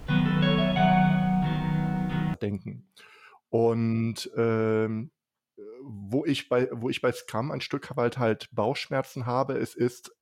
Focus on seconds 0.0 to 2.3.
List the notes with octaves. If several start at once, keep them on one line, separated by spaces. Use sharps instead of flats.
D#3 F#3 B3 B4
A4
C#5
E5
D#3 F#3 B3 F#5
D#3 F#3 B3
D#3 F#3 B3